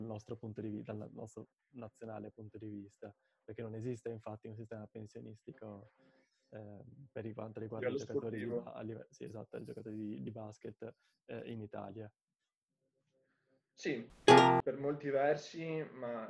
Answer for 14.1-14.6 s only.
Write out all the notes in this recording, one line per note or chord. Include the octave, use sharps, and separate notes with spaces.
C3 F3 A#3 G#4
A#4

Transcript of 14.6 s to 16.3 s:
per molti versi, ma